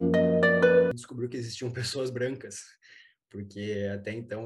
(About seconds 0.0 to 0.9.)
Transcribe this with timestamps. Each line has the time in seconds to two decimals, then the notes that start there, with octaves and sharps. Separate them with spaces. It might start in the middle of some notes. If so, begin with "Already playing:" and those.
Already playing: F#2 F3 A#3
0.14 D#5
0.43 D5
0.62 B4